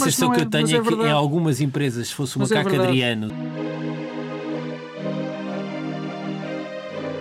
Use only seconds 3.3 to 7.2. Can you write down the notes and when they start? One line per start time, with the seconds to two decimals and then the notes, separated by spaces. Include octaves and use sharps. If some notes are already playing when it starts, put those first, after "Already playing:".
Already playing: D#3 B3 D#4
3.50 G#4 C5
4.46 B4 D5
4.94 D#3 G3 C4 D#4 C5 D#5
5.43 D5 F5
6.39 C5 D#5
6.87 G2 D#3 G#3 C4 B4 D5